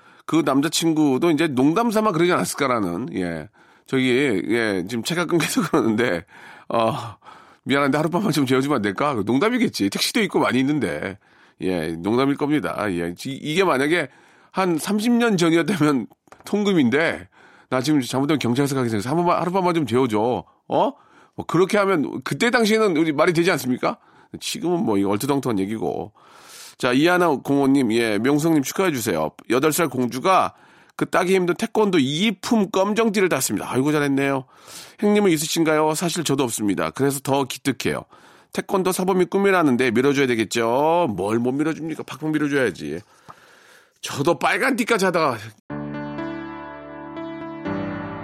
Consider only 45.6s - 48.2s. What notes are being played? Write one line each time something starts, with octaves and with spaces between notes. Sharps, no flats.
D2 D3 A3 D4
D4
E4
E4
E4
A1 G2 E3 G3 D4